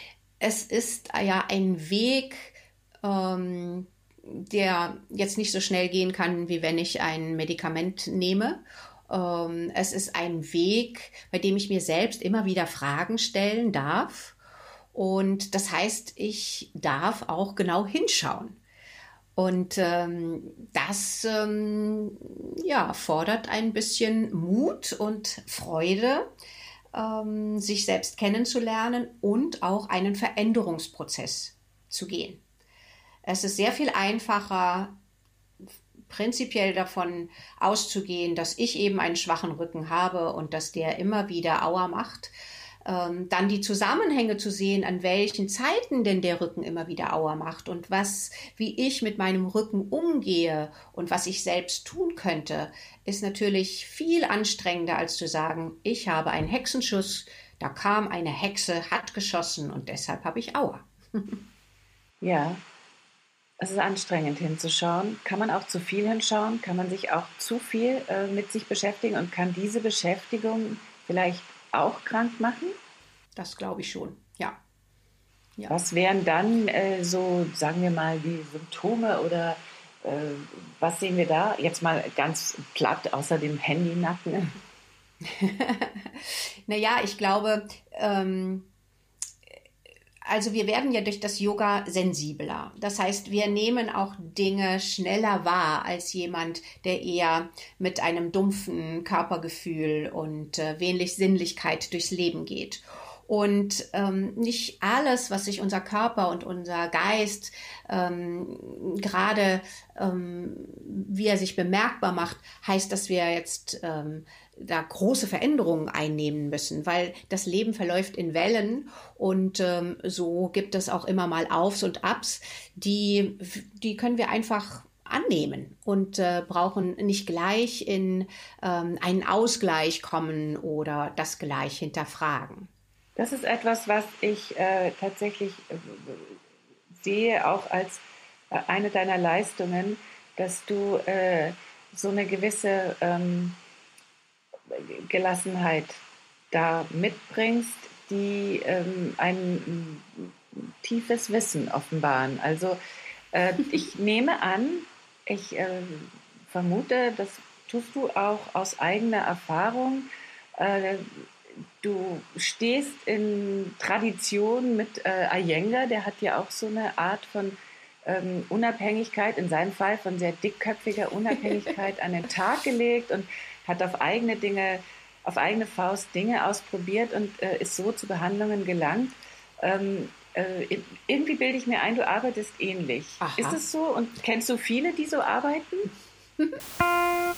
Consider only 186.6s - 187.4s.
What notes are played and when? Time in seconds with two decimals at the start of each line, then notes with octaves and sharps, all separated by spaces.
186.80 F4